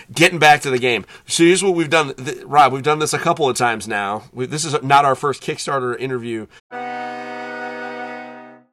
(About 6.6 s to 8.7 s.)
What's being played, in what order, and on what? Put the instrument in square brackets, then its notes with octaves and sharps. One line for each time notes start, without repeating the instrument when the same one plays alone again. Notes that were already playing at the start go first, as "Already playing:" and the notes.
[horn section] C3 B3 D#4 [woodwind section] G4 F#5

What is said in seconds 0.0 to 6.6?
Getting back to the game. So here's what we've done, th- Rob. We've done this a couple of times now. We, this is not our first Kickstarter interview.